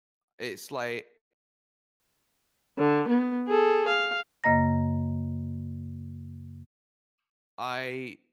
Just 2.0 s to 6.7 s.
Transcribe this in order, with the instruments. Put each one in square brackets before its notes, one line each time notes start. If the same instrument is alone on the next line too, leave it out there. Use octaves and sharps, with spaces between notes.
[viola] D3
B3
G#4 A4
F5
[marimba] F#2 C#3 A#3 D#5 A#5 A#6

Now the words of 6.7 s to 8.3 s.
I